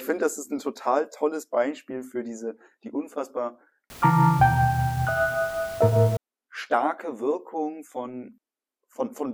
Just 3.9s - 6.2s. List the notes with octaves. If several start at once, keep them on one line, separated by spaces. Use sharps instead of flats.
C#3 E3 A5 A#5 D6 F6
D#2 B2 G5
E5 D#6 F#6
A2 A#4 E5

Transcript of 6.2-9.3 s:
starke Wirkung von von, von